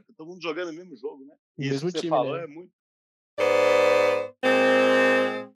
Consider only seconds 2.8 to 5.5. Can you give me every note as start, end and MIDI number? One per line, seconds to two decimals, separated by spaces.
3.39 4.24 44
3.39 4.24 59
3.39 4.24 72
3.39 4.24 74
4.44 5.45 46
4.44 5.45 56
4.44 5.45 60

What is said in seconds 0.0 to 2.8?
Tá todo mundo jogando o mesmo jogo, né? E isso que você time, falou né? é muito.